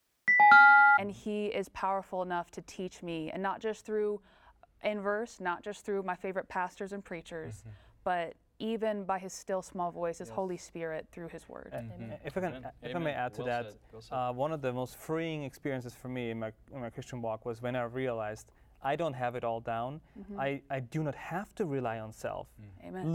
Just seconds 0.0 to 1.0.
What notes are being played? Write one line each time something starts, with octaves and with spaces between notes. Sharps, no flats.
B6
G#5
F6